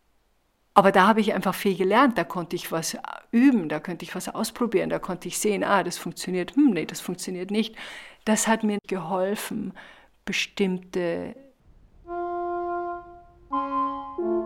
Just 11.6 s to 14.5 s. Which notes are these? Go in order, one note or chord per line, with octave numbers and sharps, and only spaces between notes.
F4
C#4 C6
A3 F4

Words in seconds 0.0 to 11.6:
Aber da habe ich einfach viel gelernt, da konnte ich was üben, da konnte ich was ausprobieren, da konnte ich sehen, ah, das funktioniert, hm, nee, das funktioniert nicht. Das hat mir geholfen, bestimmte